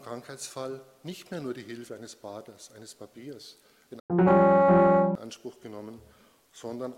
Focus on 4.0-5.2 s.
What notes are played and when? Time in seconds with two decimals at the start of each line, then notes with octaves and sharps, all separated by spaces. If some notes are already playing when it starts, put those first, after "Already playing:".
4.10 F3
4.18 F#3
4.27 F3 G3 C#4
4.68 F3 G3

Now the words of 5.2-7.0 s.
Anspruch genommen, sondern